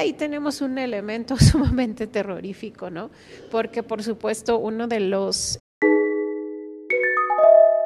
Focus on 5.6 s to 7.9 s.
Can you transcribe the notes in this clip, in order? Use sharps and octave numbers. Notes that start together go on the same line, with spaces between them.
D#4 G#4 B4 B6
F#4 B4 C#7
A6
D#6
G#5
D#5
E5